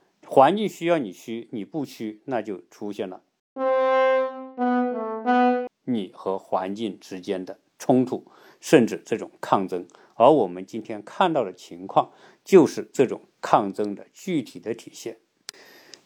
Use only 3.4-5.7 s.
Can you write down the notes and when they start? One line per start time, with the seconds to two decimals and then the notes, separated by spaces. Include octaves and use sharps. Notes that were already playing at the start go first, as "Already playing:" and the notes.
3.58 C4
4.58 B3
4.92 A3
5.25 B3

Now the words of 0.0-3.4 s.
环境需要你屈，你不屈，那就出现了